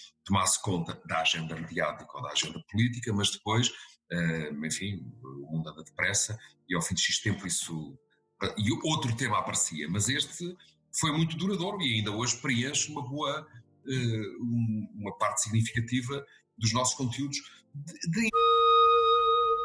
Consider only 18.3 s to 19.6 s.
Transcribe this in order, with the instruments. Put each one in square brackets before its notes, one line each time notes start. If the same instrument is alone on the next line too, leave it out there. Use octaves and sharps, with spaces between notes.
[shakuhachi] A#4 [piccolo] D#6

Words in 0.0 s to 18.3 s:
tomasse conta da agenda mediática ou da agenda política, mas depois, enfim, o mundo anda depressa e ao fim de X tempo isso e outro tema aparecia, mas este foi muito duradouro e ainda hoje preenche uma boa, eh, uma parte significativa dos nossos conteúdos de,